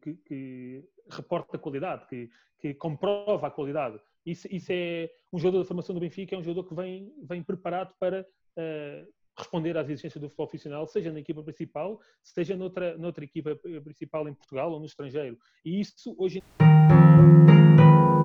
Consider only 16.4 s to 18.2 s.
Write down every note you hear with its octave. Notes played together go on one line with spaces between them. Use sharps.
D#3 A#4
F2
F2
G#3 A#4
D#3 B4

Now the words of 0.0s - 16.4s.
que, que, reporta a qualidade, que, que comprova a qualidade. Isso, isso, é um jogador da formação do Benfica, é um jogador que vem, vem preparado para uh, responder às exigências do futebol profissional, seja na equipa principal, seja noutra, noutra equipa principal em Portugal ou no estrangeiro. E isso, hoje